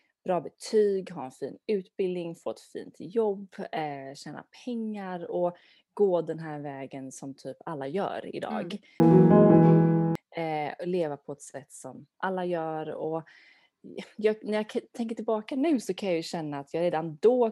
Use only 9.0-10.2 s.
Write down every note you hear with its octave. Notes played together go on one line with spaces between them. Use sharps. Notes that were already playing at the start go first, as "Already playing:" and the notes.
Already playing: E3 A#3
F#3
G#3
E3